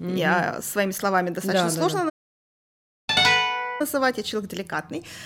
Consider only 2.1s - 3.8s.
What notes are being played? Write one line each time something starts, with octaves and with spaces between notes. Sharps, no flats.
A5
F#5
B4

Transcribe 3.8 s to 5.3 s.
называть, я человек деликатный.